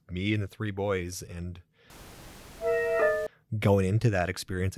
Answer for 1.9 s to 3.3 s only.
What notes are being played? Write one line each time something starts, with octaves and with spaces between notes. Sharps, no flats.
A#4 E5
A4 D#5